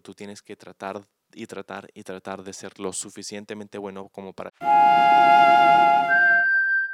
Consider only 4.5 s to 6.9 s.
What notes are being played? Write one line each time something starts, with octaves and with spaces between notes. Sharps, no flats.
F5 G#5
G6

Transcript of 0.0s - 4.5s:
Tú tienes que tratar y tratar y tratar de ser lo suficientemente bueno como para